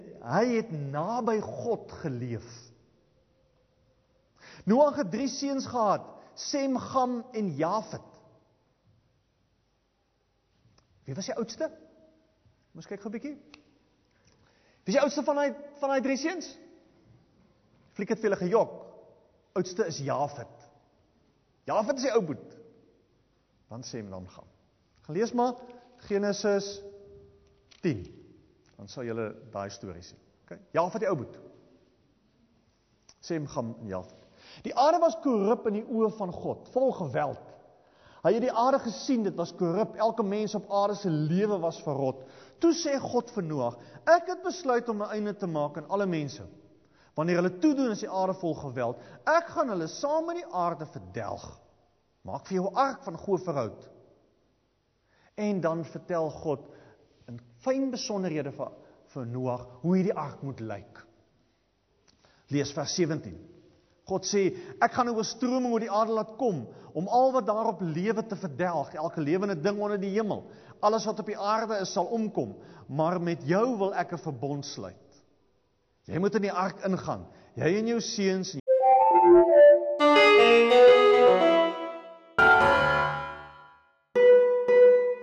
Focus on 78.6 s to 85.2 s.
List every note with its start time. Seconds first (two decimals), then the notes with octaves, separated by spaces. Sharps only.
78.68 C5
78.81 G5
78.99 A5
79.13 F4
79.33 E5
79.50 D5
80.00 D4
80.15 G#4
80.38 A#3
80.70 B3
80.87 G#4
81.13 B3
81.26 F#3
81.40 E4
82.39 A3 F#4 G5 A5 F6
82.60 D2 C#5 B5
84.15 B4
84.68 B4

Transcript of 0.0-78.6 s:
hy het naby God geleef. Noag het 3 seuns gehad: Sem, Gam en Jafet. Wie was die oudste? Moes kyk gou 'n bietjie. Wie is die oudste van daai van daai 3 seuns? Fliek het vir hulle gejok. Oudste is Jafet. Jafet is die ou boet. Dan Sem dan Gam. Gelees maar Genesis 10. Dan sal julle daai storie sien. OK. Jafet die ou boet. Sem gaan Jafet. Die aarde was korrup in die oë van God, vol geweld. Hy het die aarde gesien, dit was korrup. Elke mens op aarde se lewe was verrot. Toe sê God vir Noag: "Ek het besluit om 'n einde te maak aan alle mense. Wanneer hulle toedoen as die aarde vol geweld, ek gaan hulle saam met die aarde verdelg. Maak vir jou 'n ark van goeie verhoud." En dan vertel God in fyn besonderhede vir vir Noag hoe hierdie ark moet lyk. Lees vers 17. God sê ek gaan 'n oorstroming oor die aarde laat kom om al wat daarop lewe te verdelg, elke lewende ding onder die hemel. Alles wat op die aarde is sal omkom, maar met jou wil ek 'n verbond sluit. Jy moet in die ark ingaan, jy en jou seuns en